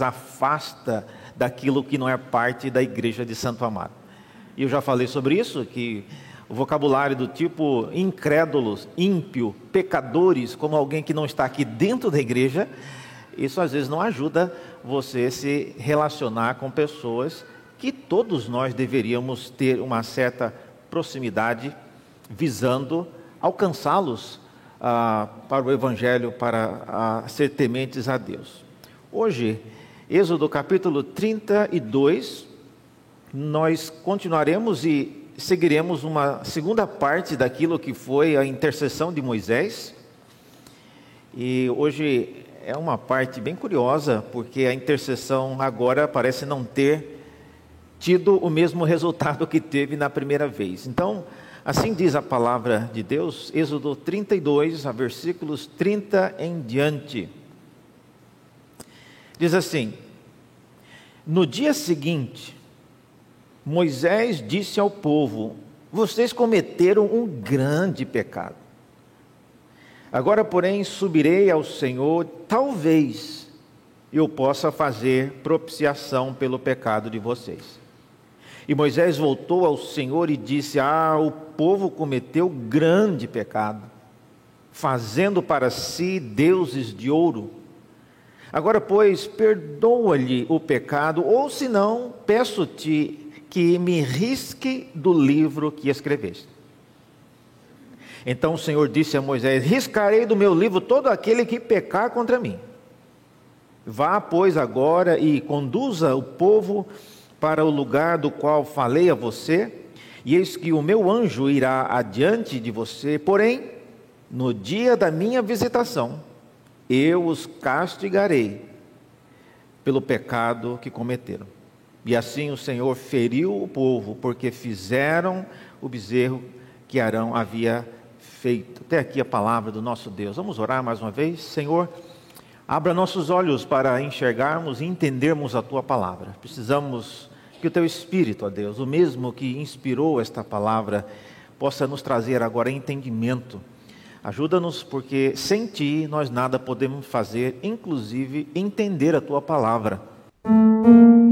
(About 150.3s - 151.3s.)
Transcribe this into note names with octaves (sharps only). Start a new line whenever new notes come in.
A3
A#3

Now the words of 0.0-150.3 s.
afasta daquilo que não é parte da igreja de Santo Amaro. E eu já falei sobre isso, que o vocabulário do tipo incrédulos, ímpio, pecadores, como alguém que não está aqui dentro da igreja, isso às vezes não ajuda você se relacionar com pessoas que todos nós deveríamos ter uma certa proximidade, visando alcançá-los ah, para o Evangelho, para ah, ser tementes a Deus. Hoje, Êxodo capítulo 32, nós continuaremos e seguiremos uma segunda parte daquilo que foi a intercessão de Moisés. E hoje é uma parte bem curiosa, porque a intercessão agora parece não ter tido o mesmo resultado que teve na primeira vez. Então, assim diz a palavra de Deus, Êxodo 32, a versículos 30 em diante. Diz assim: No dia seguinte, Moisés disse ao povo: Vocês cometeram um grande pecado. Agora, porém, subirei ao Senhor, talvez eu possa fazer propiciação pelo pecado de vocês. E Moisés voltou ao Senhor e disse: Ah, o povo cometeu grande pecado, fazendo para si deuses de ouro. Agora, pois, perdoa-lhe o pecado, ou se não, peço-te que me risque do livro que escreveste. Então o Senhor disse a Moisés: Riscarei do meu livro todo aquele que pecar contra mim. Vá, pois, agora e conduza o povo para o lugar do qual falei a você, e eis que o meu anjo irá adiante de você, porém, no dia da minha visitação, eu os castigarei pelo pecado que cometeram. E assim o Senhor feriu o povo, porque fizeram o bezerro que Arão havia feito. Até aqui a palavra do nosso Deus. Vamos orar mais uma vez? Senhor, abra nossos olhos para enxergarmos e entendermos a tua palavra. Precisamos que o teu Espírito, ó Deus, o mesmo que inspirou esta palavra, possa nos trazer agora entendimento. Ajuda-nos, porque sem ti nós nada podemos fazer, inclusive entender a tua palavra.